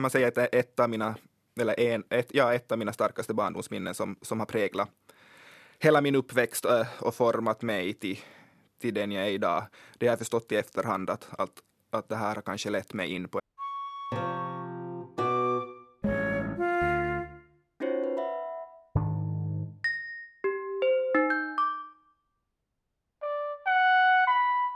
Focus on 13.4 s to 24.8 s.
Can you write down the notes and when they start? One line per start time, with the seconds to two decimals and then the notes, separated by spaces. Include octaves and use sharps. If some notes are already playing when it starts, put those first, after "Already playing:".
13.59 C#6
14.12 C3 F3
15.18 B2 F#4 D6
16.04 A1 G2 G#3 C#5
16.57 F4
16.81 D2
17.80 C#4 D#4 F4 F#4 C5 C#5
18.04 B4
18.17 E5 F#5 B5
18.95 G#2 D#3 D4
19.84 A#6
20.44 G4
20.82 C5
21.15 D#4
21.30 G6
21.58 D6
23.22 D5
23.67 F#5
24.27 B5